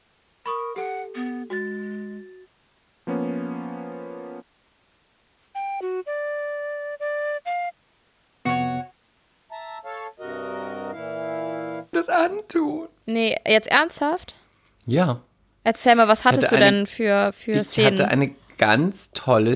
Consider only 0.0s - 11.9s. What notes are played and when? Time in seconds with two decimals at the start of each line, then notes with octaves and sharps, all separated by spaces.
0.46 A#4 B5 C#6 D#6
0.76 G4 A4 F#5
1.15 B3
1.50 G#3 F#4 A6
3.07 F3 A#3 B3 C#4
5.55 G5
5.82 F#4
6.06 D5
7.00 D5
7.46 F5
8.45 F2 C3 B3 F#4 C#5
9.52 E5 A5 A#5
9.85 A4 C#5 F5 A5
10.19 G2 C3 F#4 A#4 D#5
10.92 A#2 E3 E4 F5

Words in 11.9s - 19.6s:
das antun? Nee, jetzt ernsthaft? Ja, Erzähl mal, was hattest du eine- denn für, für ich Szenen? hatte eine ganz tolle